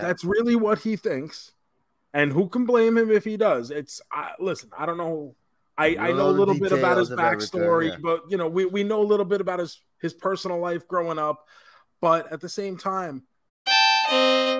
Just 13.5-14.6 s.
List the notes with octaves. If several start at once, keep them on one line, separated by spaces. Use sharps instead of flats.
G5 A5
C4 D#5